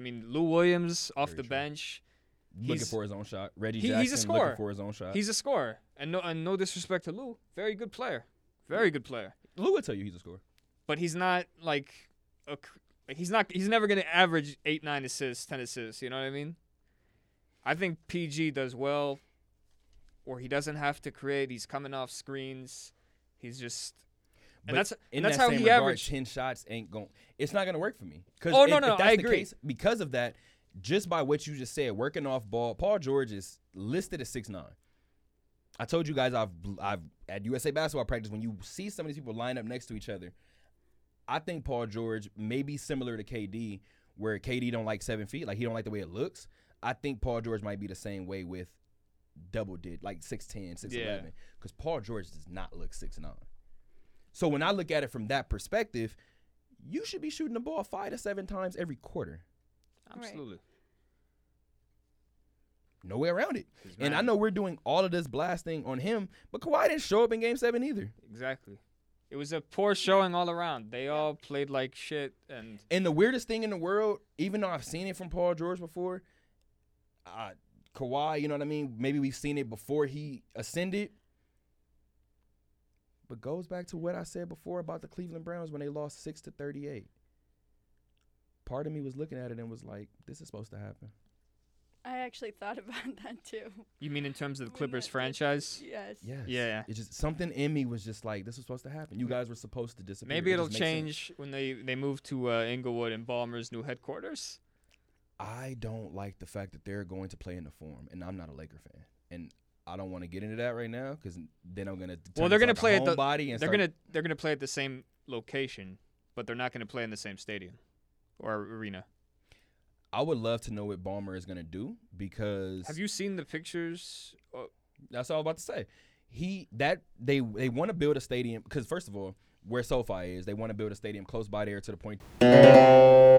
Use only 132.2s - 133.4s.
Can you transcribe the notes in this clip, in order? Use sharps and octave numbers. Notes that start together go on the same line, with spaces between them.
B2
C#3
C3
C3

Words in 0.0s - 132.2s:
I mean, Lou Williams off Very the true. bench, Looking for his own shot. Reggie he- Jackson he's a scorer. looking for his own shot. he's a scorer. And no and no disrespect to Lou, very good player, very good player. Lou will tell you he's a scorer. But he's not like a he's not he's never gonna average eight nine assists, ten assists. You know what I mean? I think PG does well, or he doesn't have to create. He's coming off screens. He's just But and that's in and that's that how he regard, averaged. ten shots ain't going. It's not gonna work for me. Oh, if, no, if no, that's I the agree. Case, because of that, just by what you just said, working off ball, Paul George is listed as six nine. I told you guys I've I've at USA basketball practice when you see some of these people line up next to each other. I think Paul George may be similar to KD, where KD don't like seven feet, like he don't like the way it looks. I think Paul George might be the same way with double did like 6'10, 6'11. Because Paul George does not look 6'9. So when I look at it from that perspective, you should be shooting the ball five to seven times every quarter. Absolutely. no way around it. And I know we're doing all of this blasting on him, but Kawhi didn't show up in Game Seven either. exactly. It was a poor showing all around. They all played like shit, and And the weirdest thing in the world, even though I've seen it from Paul George before, uh, Kawhi, you know what I mean? Maybe we've seen it before he ascended. But goes back to what I said before about the Cleveland Browns when they lost six to thirty-eight. Part of me was looking at it and was like, "This is supposed to happen." I actually thought about that too. you mean in terms of the Clippers that- franchise? Yes. Yes. Yeah. It's just something in me was just like, "This was supposed to happen." You guys were supposed to disappear. Maybe It it'll just makes sense. change when they they move to uh, Inglewood and Ballmer's new headquarters. I don't like the fact that they're going to play in the Forum, and I'm not a Laker fan, and I don't want to get into that right now because then I'm gonna. Well, they're gonna play at the- homebody and They're start- gonna they're gonna play at the same location, but they're not gonna play in the same stadium or arena. I would love to know what Ballmer is gonna do because Have you seen the pictures? Uh, That's all I was about to say. He that they they want to build a stadium because first of all, where SoFi is, they want to build a stadium close by there to the point